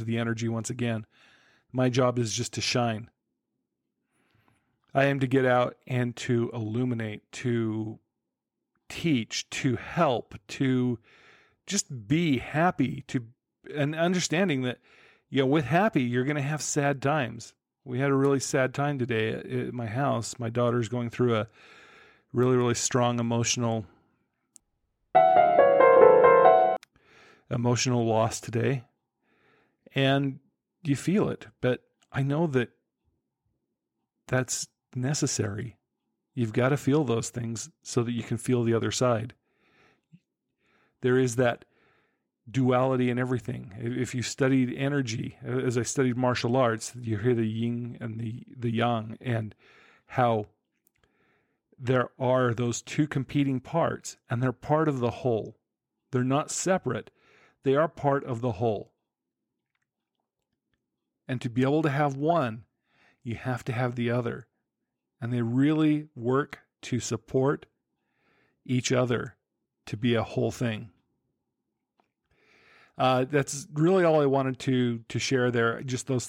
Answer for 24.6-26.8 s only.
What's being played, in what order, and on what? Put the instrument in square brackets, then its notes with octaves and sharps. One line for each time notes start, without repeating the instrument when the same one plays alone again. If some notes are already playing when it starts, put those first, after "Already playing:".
[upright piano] E5 F#5
D#5 F5
B4 C#5
A#4 C5
C5
A4 B4
A#4 C5
E5 F#5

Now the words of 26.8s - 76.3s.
emotional loss today and you feel it. But I know that that's necessary. You've got to feel those things so that you can feel the other side. There is that duality in everything. If you studied energy, as I studied martial arts, you hear the yin and the, the yang and how there are those two competing parts and they're part of the whole. They're not separate, they are part of the whole. And to be able to have one, you have to have the other. And they really work to support each other to be a whole thing. Uh, that's really all I wanted to to share there. Just those